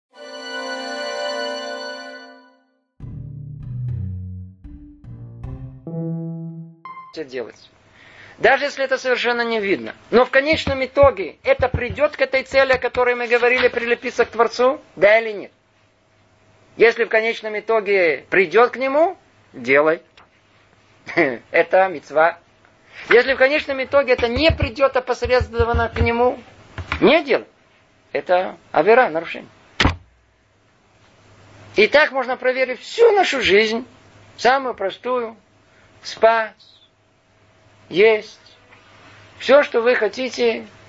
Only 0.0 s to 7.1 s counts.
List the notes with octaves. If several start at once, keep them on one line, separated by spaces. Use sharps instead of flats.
A#3 C4 D5 B5 F#6
D#1 D3
B2 G3
F#2
D4
A#1
C3
E3
C6